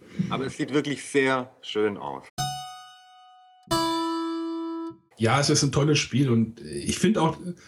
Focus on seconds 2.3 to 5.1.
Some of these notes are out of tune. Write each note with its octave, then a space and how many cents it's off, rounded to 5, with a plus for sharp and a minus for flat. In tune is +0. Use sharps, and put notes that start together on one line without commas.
F#5 +0 D#6 +0
E4 +0 D5 -5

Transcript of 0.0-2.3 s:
Aber es sieht wirklich sehr schön aus.